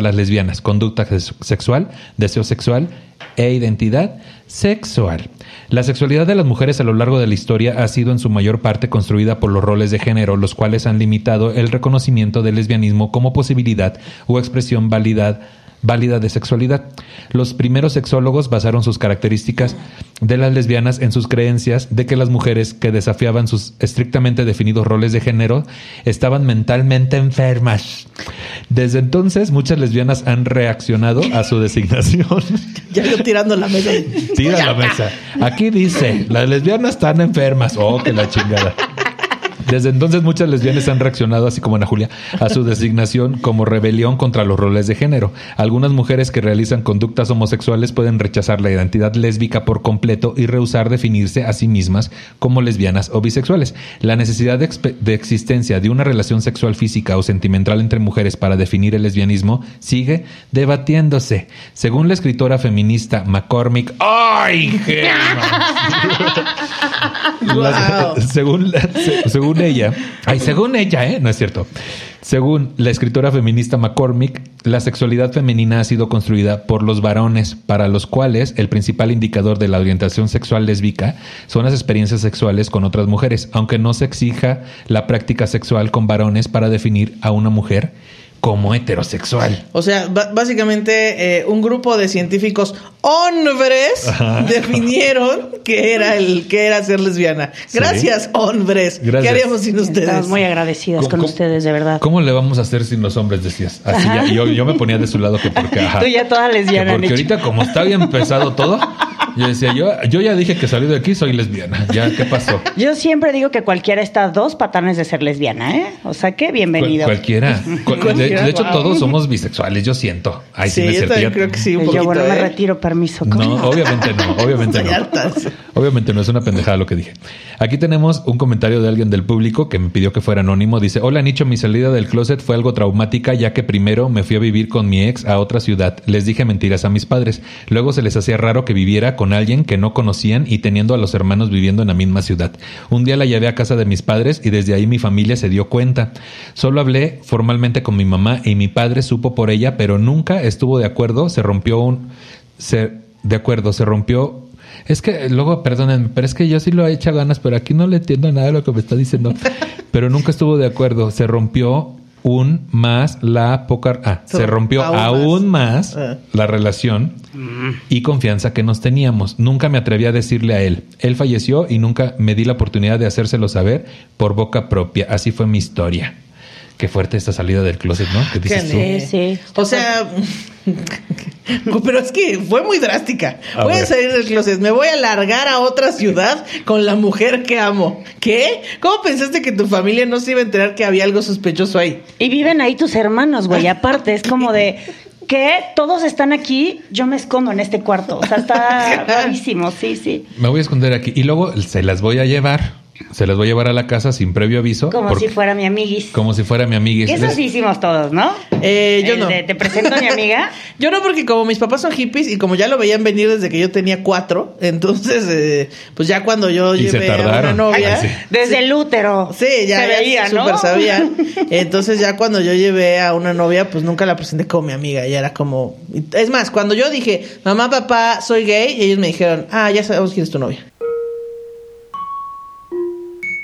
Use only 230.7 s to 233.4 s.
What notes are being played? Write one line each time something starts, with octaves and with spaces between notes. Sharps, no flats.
A#4
C#6
F4
C#7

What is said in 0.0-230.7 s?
las lesbianas, conducta sexual, deseo sexual e identidad sexual. La sexualidad de las mujeres a lo largo de la historia ha sido en su mayor parte construida por los roles de género, los cuales han limitado el reconocimiento del lesbianismo como posibilidad o expresión válida válida de sexualidad. Los primeros sexólogos basaron sus características de las lesbianas en sus creencias de que las mujeres que desafiaban sus estrictamente definidos roles de género estaban mentalmente enfermas. Desde entonces, muchas lesbianas han reaccionado a su designación. Ya yo tirando la mesa. Tira la mesa. Aquí dice, las lesbianas están enfermas. Oh, que la chingada. Desde entonces muchas lesbianas han reaccionado, así como Ana Julia, a su designación como rebelión contra los roles de género. Algunas mujeres que realizan conductas homosexuales pueden rechazar la identidad lésbica por completo y rehusar definirse a sí mismas como lesbianas o bisexuales. La necesidad de, de existencia de una relación sexual física o sentimental entre mujeres para definir el lesbianismo sigue debatiéndose. Según la escritora feminista McCormick, ¡ay, según, según ella, ay, según ella, ¿eh? No es cierto. Según la escritora feminista McCormick, la sexualidad femenina ha sido construida por los varones, para los cuales el principal indicador de la orientación sexual lésbica son las experiencias sexuales con otras mujeres, aunque no se exija la práctica sexual con varones para definir a una mujer como heterosexual. O sea, básicamente eh, un grupo de científicos hombres definieron que era el que era ser lesbiana. Gracias, hombres. ¿Qué haríamos sin ustedes? Estamos muy agradecidas con ustedes, de verdad. ¿Cómo le vamos a hacer sin los hombres, decías? Así ya, yo, me ponía de su lado que porque... Tú ya toda lesbiana. porque ahorita como está bien pesado todo... Yo decía, yo, yo ya dije que salí de aquí soy lesbiana. ¿Ya qué pasó? Yo siempre digo que cualquiera está dos patanes de ser lesbiana, ¿eh? O sea que bienvenido. cualquiera. de, hecho, todos somos bisexuales, yo siento. Ay, sí, yo también creo que sí. Un yo, bueno, me ¿eh? retiro, permiso. No, obviamente no, obviamente no. Obviamente no, es una pendejada lo que dije. Aquí tenemos un comentario de alguien del público que me pidió que fuera anónimo. Dice, hola Nicho, mi salida del closet fue algo traumática ya que primero me fui a vivir con mi ex a otra ciudad. Les dije mentiras a mis padres. Luego se les hacía raro que viviera con alguien que no conocían y teniendo a los hermanos viviendo en la misma ciudad. Un día la llevé a casa de mis padres y desde ahí mi familia se dio cuenta. Solo hablé formalmente con mi mamá y mi padre supo por ella, pero nunca estuvo de acuerdo. Se rompió un... Se, de acuerdo, se rompió es que luego, perdónenme, pero es que yo sí lo he hecho ganas, pero aquí no le entiendo nada de lo que me está diciendo. Pero nunca estuvo de acuerdo. Se rompió un más la poca... Ah, se rompió aún, más, ah. la relación y confianza que nos teníamos. Nunca me atreví a decirle a él. Él falleció y nunca me di la oportunidad de hacérselo saber por boca propia. Así fue mi historia. Qué fuerte esta salida del closet, ¿no? ¿Qué dices Sí, sí. O sea, pero es que fue muy drástica. voy a salir del closet, me voy a largar a otra ciudad con la mujer que amo. ¿Qué? ¿Cómo pensaste que tu familia no se iba a enterar que había algo sospechoso ahí? Y viven ahí tus hermanos, güey. Aparte, es como de que todos están aquí, yo me escondo en este cuarto. O sea, está rarísimo, sí, sí. Me voy a esconder aquí y luego se las voy a llevar se las voy a llevar a la casa sin previo aviso. Como si fuera mi amiguis. Como si fuera mi amiguis. Eso sí hicimos todos, ¿no? Eh, yo no. ¿Te presento a mi amiga? yo no, porque como mis papás son hippies y como ya lo veían venir desde que yo tenía cuatro, entonces, eh, pues ya cuando yo llevé a una novia. Desde el útero. Sí, ya, se súper sabían. Entonces ya cuando yo llevé a una novia, pues nunca la presenté como mi amiga. Ya era como. Es más, cuando yo dije, mamá, papá, soy gay, ellos me dijeron, ah, ya sabemos quién es tu novia.